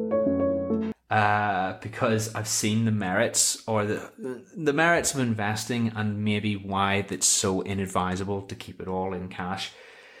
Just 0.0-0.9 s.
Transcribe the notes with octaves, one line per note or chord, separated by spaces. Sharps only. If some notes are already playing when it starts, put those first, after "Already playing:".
Already playing: A3 B4
C#5
F#2
C#5
A3 A4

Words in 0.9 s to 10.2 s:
uh, because I've seen the merits or the the merits of investing and maybe why that's so inadvisable to keep it all in cash.